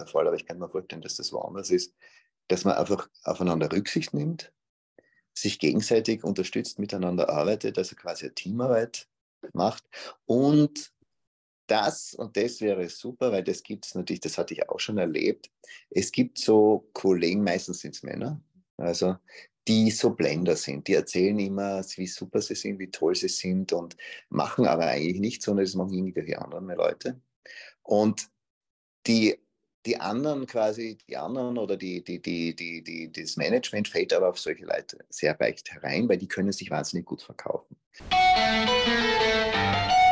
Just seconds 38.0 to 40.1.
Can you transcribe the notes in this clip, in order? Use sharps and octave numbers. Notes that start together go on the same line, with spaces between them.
F#4
A3
B4
A#3
A4
A3
G2
F5
F#5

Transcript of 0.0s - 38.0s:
der Fall, aber ich kann mir vorstellen, dass das woanders ist, dass man einfach aufeinander Rücksicht nimmt, sich gegenseitig unterstützt, miteinander arbeitet, also quasi eine Teamarbeit macht. Und das, und das wäre super, weil das gibt es natürlich, das hatte ich auch schon erlebt. Es gibt so Kollegen, meistens sind es Männer, also die so Blender sind. Die erzählen immer, wie super sie sind, wie toll sie sind und machen aber eigentlich nichts, sondern das machen irgendwelche anderen Leute. Und die die anderen quasi, die anderen oder die, die, die, die, die, das Management fällt aber auf solche Leute sehr leicht herein, weil die können sich wahnsinnig gut verkaufen.